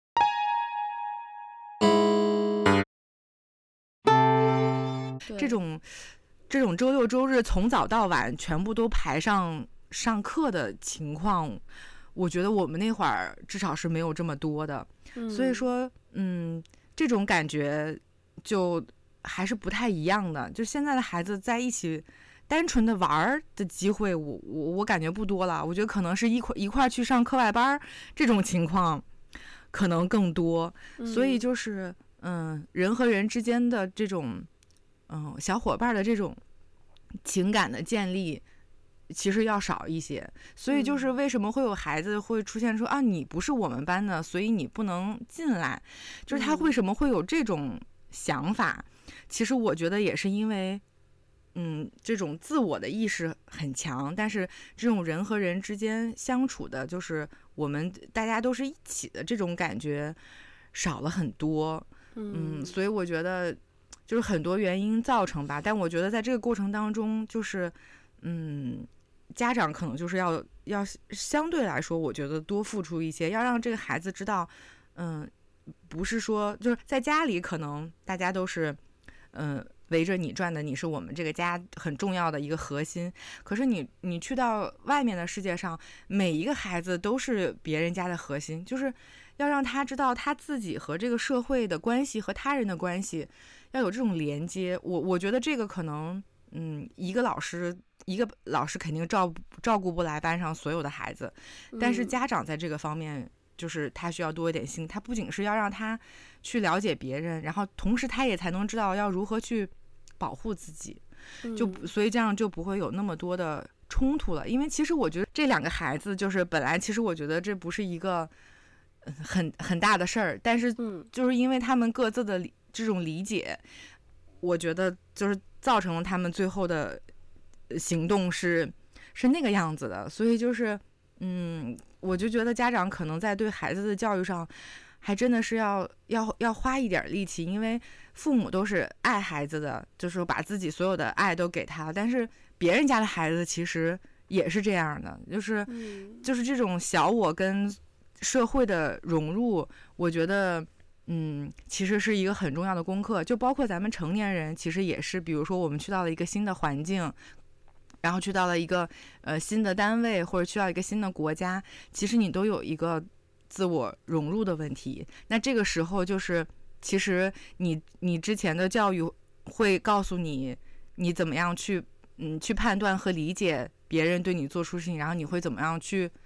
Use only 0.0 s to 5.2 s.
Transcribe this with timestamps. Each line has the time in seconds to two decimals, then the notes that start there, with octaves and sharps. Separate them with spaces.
0.17 G#5 A#5
1.81 G#2 E4
2.66 G2 G#4
4.07 C3 A4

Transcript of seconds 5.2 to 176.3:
这种这种周六周日从早到晚全部都排上上课的情况，我觉得我们那会儿至少是没有这么多的。嗯、所以说，嗯，这种感觉就还是不太一样的。就现在的孩子在一起。单纯的玩儿的机会我，我我我感觉不多了。我觉得可能是一块一块去上课外班这种情况，可能更多。所以就是，嗯，人和人之间的这种，嗯，小伙伴的这种情感的建立，其实要少一些。所以就是为什么会有孩子会出现说啊，你不是我们班的，所以你不能进来。就是他为什么会有这种想法？其实我觉得也是因为，嗯，这种自我的意识很强，但是这种人和人之间相处的，就是我们大家都是一起的这种感觉少了很多。嗯，所以我觉得就是很多原因造成吧。但我觉得在这个过程当中，就是嗯，家长可能就是要要相对来说，我觉得多付出一些，要让这个孩子知道，嗯。不是说就是在家里，可能大家都是，嗯，围着你转的，你是我们这个家很重要的一个核心。可是你你去到外面的世界上，每一个孩子都是别人家的核心，就是要让他知道他自己和这个社会的关系和他人的关系要有这种连接。我我觉得这个可能，嗯，一个老师一个老师肯定照照顾不来班上所有的孩子，但是家长在这个方面。就是他需要多一点心，他不仅是要让他去了解别人，然后同时他也才能知道要如何去保护自己，就所以这样就不会有那么多的冲突了。因为其实我觉得这两个孩子就是本来其实我觉得这不是一个很很大的事儿，但是就是因为他们各自的这种理解，我觉得就是造成了他们最后的行动是是那个样子的，所以就是嗯。我就觉得家长可能在对孩子的教育上，还真的是要要要花一点力气，因为父母都是爱孩子的，就是把自己所有的爱都给他。但是别人家的孩子其实也是这样的，就是就是这种小我跟社会的融入，我觉得嗯，其实是一个很重要的功课。就包括咱们成年人，其实也是，比如说我们去到了一个新的环境。然后去到了一个呃新的单位，或者去到一个新的国家，其实你都有一个自我融入的问题。那这个时候就是，其实你你之前的教育会告诉你，你怎么样去嗯去判断和理解别人对你做出事情，然后你会怎么样去